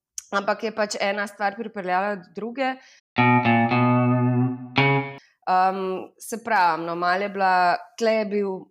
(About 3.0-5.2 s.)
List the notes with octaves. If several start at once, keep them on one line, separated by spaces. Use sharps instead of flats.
B2
A#2
B2
C#3